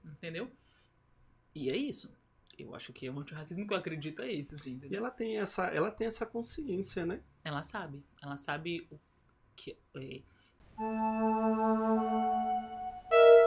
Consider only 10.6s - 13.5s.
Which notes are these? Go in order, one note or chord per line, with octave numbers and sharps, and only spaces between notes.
A3 A5
F#5
A#4 D#5 E5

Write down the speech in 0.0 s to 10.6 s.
entendeu? E é isso. Eu acho que o antirracismo que eu acredito é isso, assim, E entendeu? ela tem essa, ela tem essa consciência, né? Ela sabe. Ela sabe o que, é,